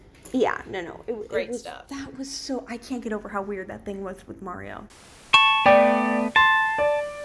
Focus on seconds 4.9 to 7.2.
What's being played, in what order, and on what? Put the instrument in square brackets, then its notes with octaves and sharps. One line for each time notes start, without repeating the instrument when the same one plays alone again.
[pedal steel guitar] A5 C#6
[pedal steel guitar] A3 B3 [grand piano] D5 G5
[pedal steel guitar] A5 [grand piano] C6
[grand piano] D5